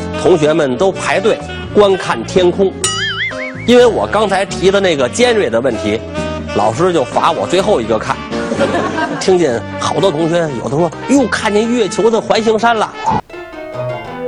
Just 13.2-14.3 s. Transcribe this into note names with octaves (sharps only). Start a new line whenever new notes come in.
F4 E5
D#4 F#4
F#2 B2 D#5
A2 C#3 F4
E3 G3 B3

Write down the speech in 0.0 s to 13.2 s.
同学们都排队观看天空。因为我刚才提的那个尖锐的问题，老师就罚我最后一个看。听见好多同学有的说：“哟，看见月球的环形山了。”